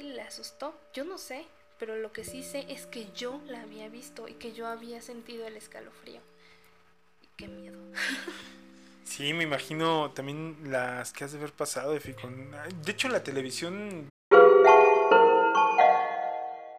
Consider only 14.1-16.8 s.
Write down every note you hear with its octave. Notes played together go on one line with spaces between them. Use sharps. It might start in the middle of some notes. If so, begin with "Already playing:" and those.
F4 G4 G#4 B4 C5 F5
E5 F#5 A5 C#6
E4 A#4 C5
A5 C#6
D#5 F5 F#5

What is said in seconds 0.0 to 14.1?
le asustó. Yo no sé, pero lo que sí sé es que yo la había visto y que yo había sentido el escalofrío. Y qué miedo. Sí, me imagino también las que has de haber pasado, De hecho, la televisión